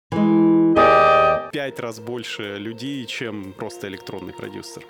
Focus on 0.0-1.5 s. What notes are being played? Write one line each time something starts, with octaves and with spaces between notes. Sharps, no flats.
E3 G#3
D#2 B3 G4 G#4 D5 D#5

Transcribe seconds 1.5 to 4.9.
пять раз больше людей, чем просто электронный продюсер.